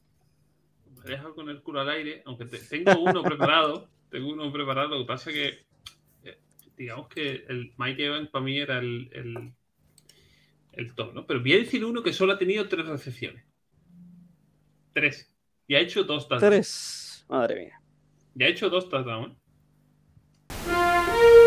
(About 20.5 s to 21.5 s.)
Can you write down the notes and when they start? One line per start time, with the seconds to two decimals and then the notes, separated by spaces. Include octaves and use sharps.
20.67 F4
21.10 A#4